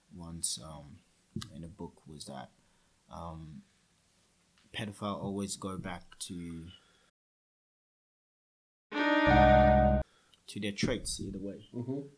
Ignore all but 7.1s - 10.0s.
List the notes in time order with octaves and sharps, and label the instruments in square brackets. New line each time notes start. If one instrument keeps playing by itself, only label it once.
[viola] D4 D#4
[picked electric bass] C2 G#2 [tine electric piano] D5 D#5 F#5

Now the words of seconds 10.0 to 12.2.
to their traits either way Mhm.